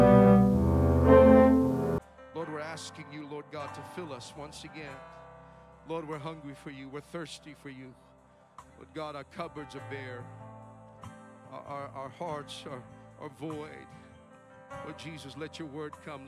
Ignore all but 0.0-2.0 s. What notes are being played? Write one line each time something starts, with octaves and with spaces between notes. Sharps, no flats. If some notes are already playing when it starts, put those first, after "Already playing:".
Already playing: C2 B2 G3 B3
E2 C3
A3 C4
E2 C3